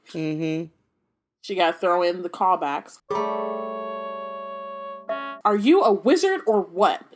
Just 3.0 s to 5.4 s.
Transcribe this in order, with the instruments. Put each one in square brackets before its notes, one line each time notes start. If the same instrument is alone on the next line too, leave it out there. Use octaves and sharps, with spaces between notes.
[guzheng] G3 A3 [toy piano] G#4 A#5 [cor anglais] C#5
[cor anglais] C#4 [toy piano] E5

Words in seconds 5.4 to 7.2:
Are you a wizard or what?